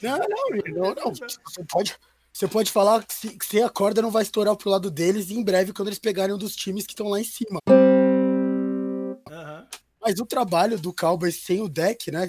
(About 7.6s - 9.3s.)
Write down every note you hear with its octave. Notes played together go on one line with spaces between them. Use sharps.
G3 C4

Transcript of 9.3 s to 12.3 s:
Uhum. Mas o trabalho do Cowboys sem o deck, né?